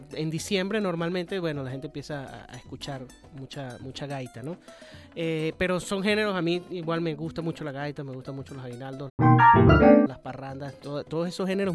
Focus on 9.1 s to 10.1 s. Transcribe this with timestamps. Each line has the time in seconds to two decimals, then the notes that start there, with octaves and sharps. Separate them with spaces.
9.19 B2 D#3 A#3 G5 C6
9.39 A5 A#5 D6 F6 G#6
9.54 G2 B2 E3 A#3 E4 G4
9.66 D2 D3 D#3 F3 E5 F6
9.80 A3 B3 C#4 D4 D5 G5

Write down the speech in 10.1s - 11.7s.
las parrandas, todo- todos esos géneros